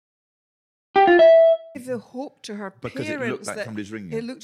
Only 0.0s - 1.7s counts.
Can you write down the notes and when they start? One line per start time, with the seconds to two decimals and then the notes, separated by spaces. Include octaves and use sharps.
0.96 G4
1.07 F4
1.19 E5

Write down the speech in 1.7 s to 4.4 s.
gave the hope to her Because it parents looked like that somebody's ringing it looked